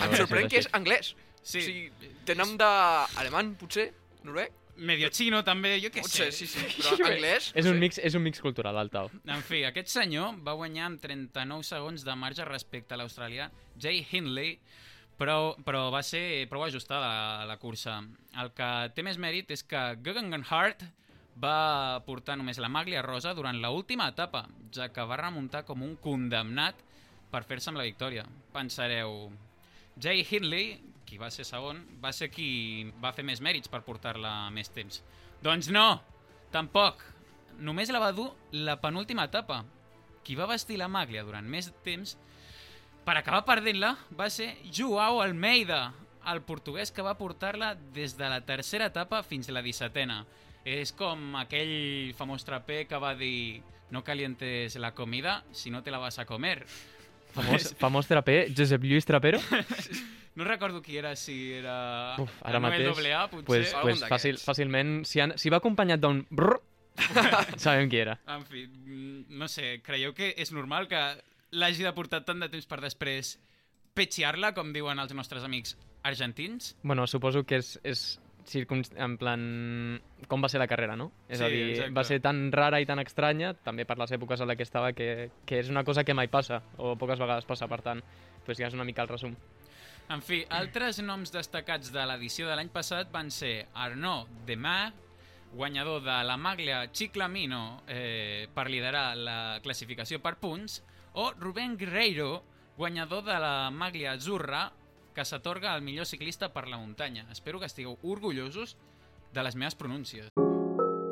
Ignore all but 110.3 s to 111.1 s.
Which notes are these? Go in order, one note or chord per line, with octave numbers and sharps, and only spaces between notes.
F3 G#3 C#4 F#4 G#4
A#4